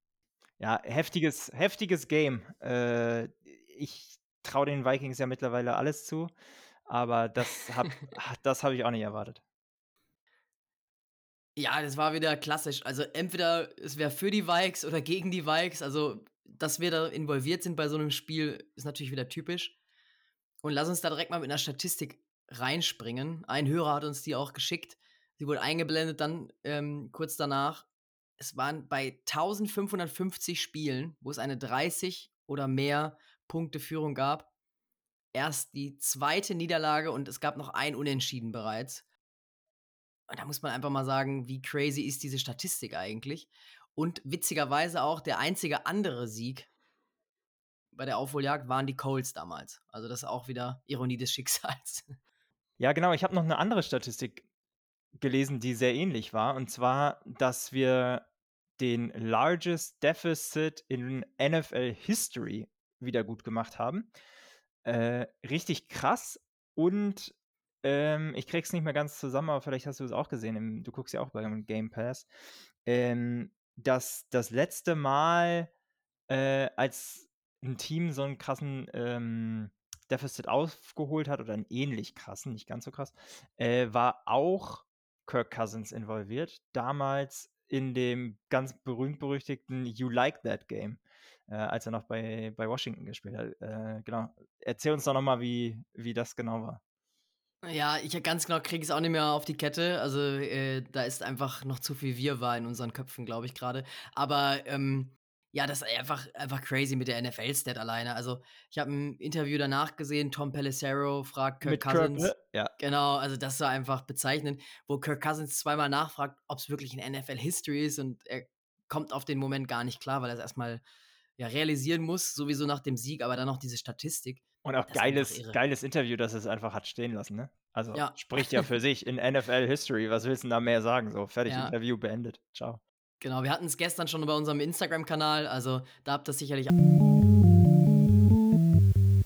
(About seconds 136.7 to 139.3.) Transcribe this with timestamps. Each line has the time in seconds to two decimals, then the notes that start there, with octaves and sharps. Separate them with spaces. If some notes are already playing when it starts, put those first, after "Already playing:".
Already playing: F3
136.79 D3
137.00 G#3
137.22 G2
137.43 F3
137.65 D3
137.87 G#3
138.09 G2
138.30 A3
138.52 E3
138.73 G2
138.96 G2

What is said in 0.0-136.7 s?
Ja, heftiges, heftiges Game. Äh, ich traue den Vikings ja mittlerweile alles zu, aber das habe das hab ich auch nicht erwartet. Ja, das war wieder klassisch. Also entweder es wäre für die Vikes oder gegen die Vikes. Also, dass wir da involviert sind bei so einem Spiel, ist natürlich wieder typisch. Und lass uns da direkt mal mit einer Statistik reinspringen. Ein Hörer hat uns die auch geschickt. Sie wurde eingeblendet dann ähm, kurz danach es waren bei 1550 Spielen, wo es eine 30 oder mehr Punkte Führung gab, erst die zweite Niederlage und es gab noch ein Unentschieden bereits. Und da muss man einfach mal sagen, wie crazy ist diese Statistik eigentlich? Und witzigerweise auch der einzige andere Sieg bei der Aufholjagd waren die Colts damals. Also das ist auch wieder Ironie des Schicksals. Ja, genau. Ich habe noch eine andere Statistik gelesen, die sehr ähnlich war. Und zwar, dass wir den largest deficit in NFL History wieder gut gemacht haben. Äh, richtig krass und ähm, ich krieg's nicht mehr ganz zusammen, aber vielleicht hast du es auch gesehen. Im, du guckst ja auch beim Game Pass. Ähm, dass das letzte Mal, äh, als ein Team so einen krassen ähm, Deficit aufgeholt hat oder einen ähnlich krassen, nicht ganz so krass, äh, war auch Kirk Cousins involviert. Damals in dem ganz berühmt-berüchtigten You Like That Game, äh, als er noch bei, bei Washington gespielt hat. Äh, genau. Erzähl uns doch nochmal, wie, wie das genau war. Ja, ich ganz genau kriege es auch nicht mehr auf die Kette. Also äh, da ist einfach noch zu viel Wirrwarr in unseren Köpfen, glaube ich gerade. Aber ähm, ja, das ist einfach, einfach crazy mit der NFL-Stat alleine. Also, ich habe ein Interview danach gesehen, Tom Pelissero fragt Kirk mit Cousins. Kirk, ne? ja. Genau, also das war einfach bezeichnend, wo Kirk Cousins zweimal nachfragt, ob es wirklich ein NFL-History ist und er kommt auf den Moment gar nicht klar, weil er es erstmal ja, realisieren muss, sowieso nach dem Sieg, aber dann noch diese Statistik. Und auch geiles, geiles Interview, dass es einfach hat stehen lassen, ne? Also ja. spricht ja für sich in NFL History. Was willst du da mehr sagen? So, fertig, ja. Interview beendet. Ciao. Genau, wir hatten es gestern schon bei unserem Instagram-Kanal, also da habt ihr es sicherlich